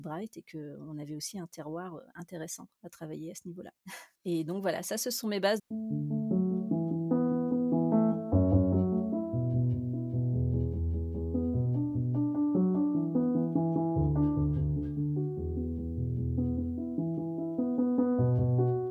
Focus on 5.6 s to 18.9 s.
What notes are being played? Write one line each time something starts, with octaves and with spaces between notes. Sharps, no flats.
A3
D3
A3
F#3
A3
E3
E3
B3
E3
B3
E3
A3
A3
F#2
F#2
F#3
A3
E4
B2
B2
B2
E4
B2
E2
E2
E2
E2
E2
B3
B2
D4
B2
D4
D4
F#3
D4
E3
B3
E3
E3
E3
D2
D4
D2
D2
D3
D3
F#4
E2
B3
E2
B2
E2
B3
B3
E4
E3
E3
E4
B3
B3
B3
B2
B2
F#4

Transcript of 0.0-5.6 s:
Bright et qu'on avait aussi un terroir euh, intéressant à travailler à ce niveau-là. Et donc voilà, ça ce sont mes bases.